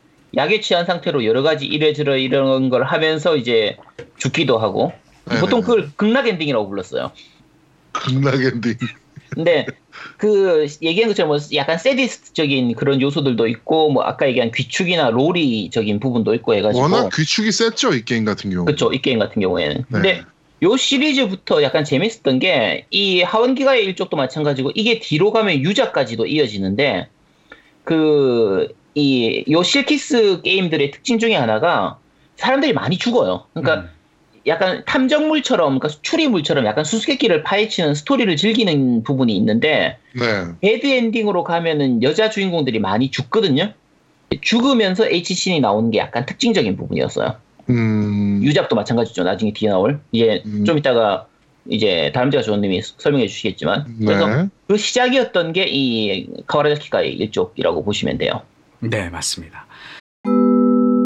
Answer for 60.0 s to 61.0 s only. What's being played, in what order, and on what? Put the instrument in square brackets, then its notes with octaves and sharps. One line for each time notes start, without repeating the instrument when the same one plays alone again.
[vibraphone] G#3 B3 G4 B4 E6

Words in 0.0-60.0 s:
약에 취한 상태로 여러 가지 이래저래 이런 걸 하면서 이제 죽기도 하고 보통 네네. 그걸 극락 ending이라고 불렀어요. 극락 엔딩. 근데 그 얘기한 것처럼 뭐 약간 세디스적인 그런 요소들도 있고 뭐 아까 얘기한 귀축이나 로리적인 부분도 있고 해가지고 워낙 귀축이 셌죠 이 게임 같은 경우. 그렇죠 이 게임 같은 경우에는 근데 네. 요 시리즈부터 약간 재밌었던 게이 하원기가의 일족도 마찬가지고 이게 뒤로 가면 유자까지도 이어지는데 그이요 실키스 게임들의 특징 중에 하나가 사람들이 많이 죽어요. 그러니까 음. 약간 탐정물처럼 그러니까 추리물처럼 약간 수수께끼를 파헤치는 스토리를 즐기는 부분이 있는데 네. 배드 엔딩으로 가면은 여자 주인공들이 많이 죽거든요. 죽으면서 H씬이 나오는 게 약간 특징적인 부분이었어요. 음. 유잡도 마찬가지죠. 나중에 뒤에 나올. 이제 음. 좀 이따가 이제 다람쥐가 조원님이 설명해 주시겠지만 그래서 네. 그 시작이었던 게이 카와라자키가의 일족이라고 보시면 돼요. 네, 맞습니다.